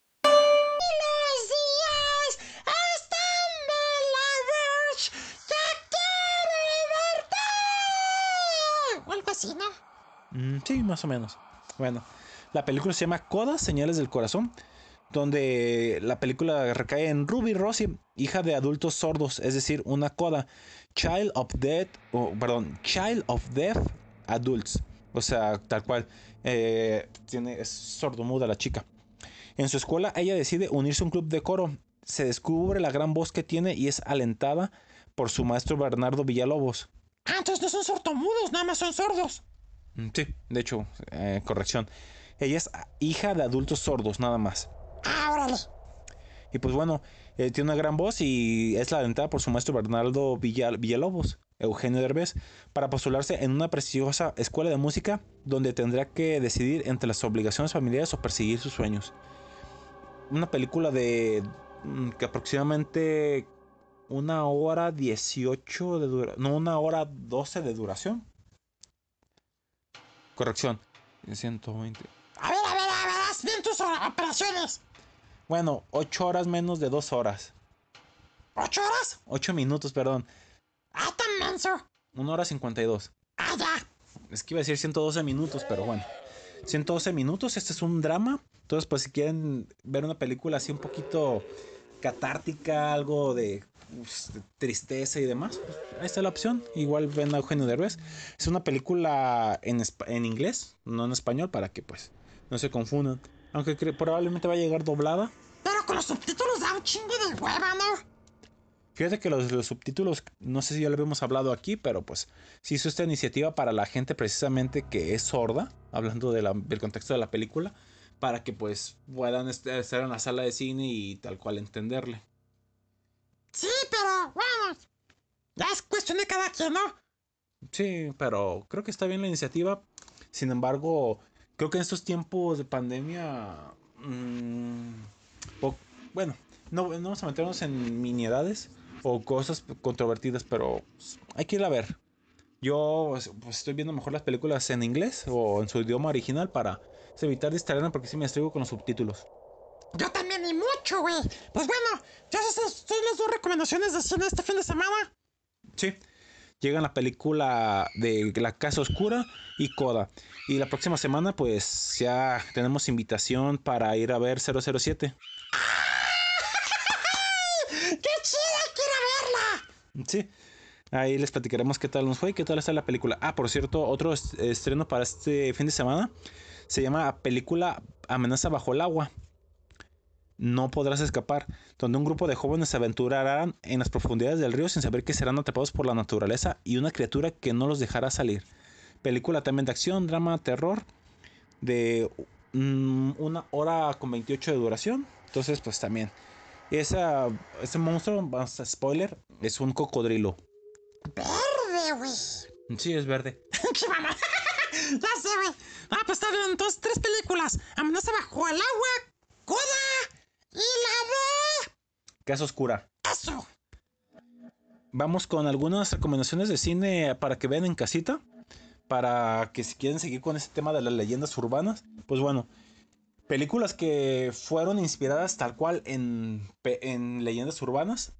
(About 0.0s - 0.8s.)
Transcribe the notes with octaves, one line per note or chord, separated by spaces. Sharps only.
D5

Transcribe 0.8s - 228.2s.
los días están de la verge. Ya quiero verte. O algo así, ¿no? Mm, sí, más o menos. Bueno, la película se llama Coda, Señales del Corazón, donde la película recae en Ruby Rossi, hija de adultos sordos, es decir, una coda, Child of Death, o perdón, Child of Deaf Adults, o sea, tal cual, eh, tiene, es sordomuda la chica. En su escuela ella decide unirse a un club de coro, se descubre la gran voz que tiene y es alentada por su maestro Bernardo Villalobos. Ah, entonces no son sordomudos, nada más son sordos. Mm, Sí, de hecho, eh, corrección. Ella es hija de adultos sordos, nada más. Ah, órale. Y pues bueno, eh, tiene una gran voz y es la alentada por su maestro Bernardo Villa- Villalobos, Eugenio Derbez, para postularse en una prestigiosa escuela de música donde tendrá que decidir entre las obligaciones familiares o perseguir sus sueños. Una película de mm, que aproximadamente una hora 18 de duración, no, una hora 12 de duración. Corrección, 120. A ver, a ver, a ver, haz bien tus operaciones. Bueno, 8 horas menos de 2 horas. ¿Ocho horas? 8 minutos, perdón. Ah, tan menso. 1 hora 52. Ah, ya. Es que iba a decir 112 minutos, pero bueno. 112 minutos, este es un drama. Entonces, pues si quieren ver una película así un poquito catártica, algo de, pues, de tristeza y demás, pues, ahí está la opción. Igual ven a Eugenio Derbez. Es una película en, en inglés, no en español, para que pues no se confundan. Aunque probablemente va a llegar doblada. Pero con los subtítulos da un chingo de hueva, ¿no? Fíjate que los, los subtítulos, no sé si ya lo habíamos hablado aquí, pero pues se hizo esta iniciativa para la gente precisamente que es sorda, hablando de la- del contexto de la película, para que pues puedan est- estar en la sala de cine y tal cual entenderle. Sí, pero bueno. Ya es cuestión de cada quien, ¿no? Sí, pero creo que está bien la iniciativa. Sin embargo, creo que en estos tiempos de pandemia, mm, bueno, no, no vamos a meternos en miniedades o cosas controvertidas, pero hay que ir a ver. Yo pues, estoy viendo mejor las películas en inglés o en su idioma original para evitar distraerme porque si me distraigo con los subtítulos. Yo también y mucho, güey. Pues bueno, ya son las dos recomendaciones de cine este fin de semana. Sí. Llega la película de La Casa Oscura y Coda. Y la próxima semana, pues ya tenemos invitación para ir a ver 007. ¡Qué chida! ¡Quiero verla! Sí. Ahí les platicaremos qué tal nos fue y qué tal está la película. Ah, por cierto, otro est- estreno para este fin de semana se llama película Amenaza bajo el agua. No podrás escapar, donde un grupo de jóvenes se aventurarán en las profundidades del río sin saber que serán atrapados por la naturaleza y una criatura que no los dejará salir. Película también de acción, drama, terror, de mm, una hora con 28 de duración. Entonces, pues también. Esa, ese monstruo, vamos a spoiler, es un cocodrilo. Verde, güey. Sí, es verde. ¡Qué mamá! ya sé, güey. Ah, pues está bien. Entonces, tres películas. Amenaza bajo el agua, Coda y la de... Casa Oscura. Eso. Vamos con algunas recomendaciones de cine para que vean en casita. Para que si quieren seguir con ese tema de las leyendas urbanas. Pues bueno. Películas que fueron inspiradas tal cual en leyendas urbanas.